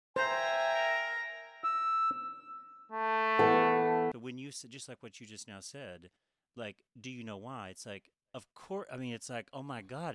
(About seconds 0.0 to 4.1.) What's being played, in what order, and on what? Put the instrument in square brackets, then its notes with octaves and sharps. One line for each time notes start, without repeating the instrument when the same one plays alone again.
[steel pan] C5 [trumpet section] E5 G5 G#5 [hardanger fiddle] A#5
[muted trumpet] A#4
[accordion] E6
[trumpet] A3
[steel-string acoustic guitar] E3 B3 A4